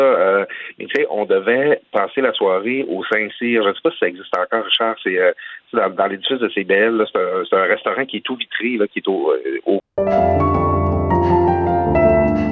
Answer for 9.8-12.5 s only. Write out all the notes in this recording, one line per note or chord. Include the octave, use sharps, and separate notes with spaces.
G3 D5
E5
F2 F5
D3 C#6
F2 C#6
G3
F2
F3 A#5
F3 A5
F3 G5
F3 F5
D2
E5
A3
G2